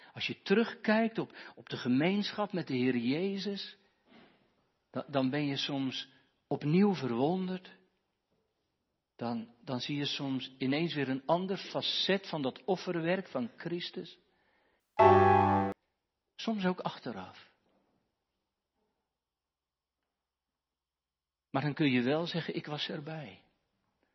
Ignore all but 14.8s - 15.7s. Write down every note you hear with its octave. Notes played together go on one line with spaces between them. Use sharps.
G2 F#4 G4 E5 G#5 A5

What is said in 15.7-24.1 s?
Soms ook achteraf. Maar dan kun je wel zeggen, ik was erbij.